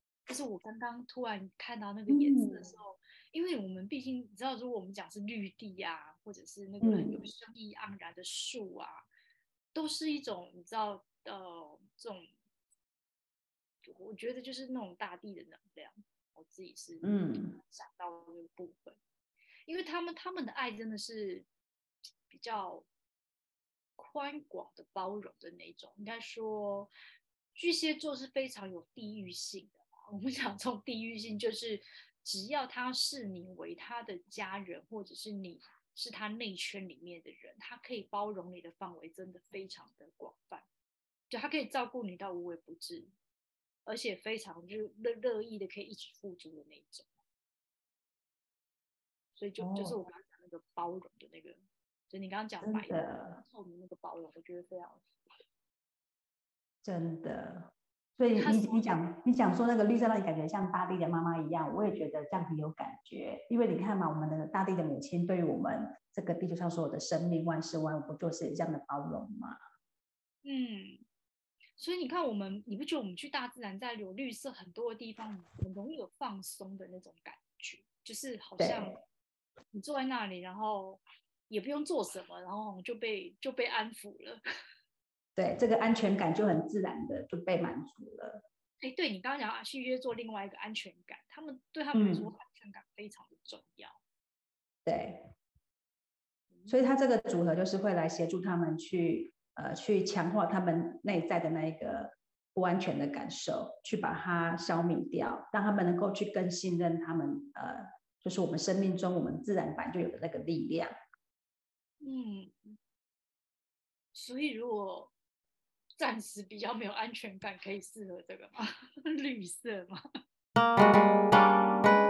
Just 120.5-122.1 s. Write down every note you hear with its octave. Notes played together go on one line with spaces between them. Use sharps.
A#3
G3 G#3 F#4
G3 G#3
G3 A#3 C#4 D4
G#3 B4